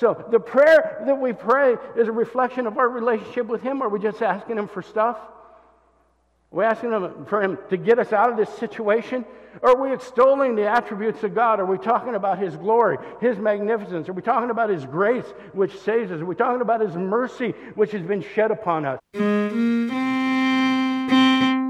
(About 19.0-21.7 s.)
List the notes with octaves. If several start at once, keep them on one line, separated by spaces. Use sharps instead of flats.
G#3
A#3
C4
C4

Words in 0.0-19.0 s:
So the prayer that we pray is a reflection of our relationship with Him. Are we just asking Him for stuff? Are we asking Him for Him to get us out of this situation? Are we extolling the attributes of God? Are we talking about His glory, His magnificence? Are we talking about His grace, which saves us? Are we talking about His mercy, which has been shed upon us?